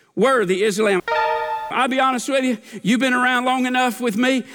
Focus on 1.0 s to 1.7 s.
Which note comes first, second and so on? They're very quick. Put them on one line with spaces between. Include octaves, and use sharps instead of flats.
A#4 D#5 A5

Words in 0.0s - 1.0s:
Worthy is the Lamb.